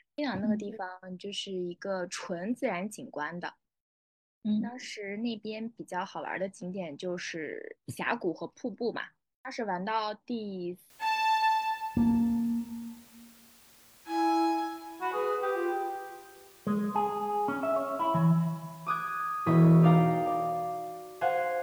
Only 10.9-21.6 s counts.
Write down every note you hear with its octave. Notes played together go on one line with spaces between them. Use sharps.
A5
A#3
E4 G#5
F#4 B5
G#4 B4
G4 D#6
F4
G#3
G#4
C#4
E5
C#5
E4
E3
D6 D#6 F#6 G#6
E1 E4 C#5 D#5 B5
D#4 D5 F5 G5 A#5
D5
C5 F5 F#5 G#5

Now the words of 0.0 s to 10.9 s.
冰岛那个地方就是一个纯自然景观的。嗯，当时那边比较好玩的景点就是峡谷和瀑布嘛。当时玩到第。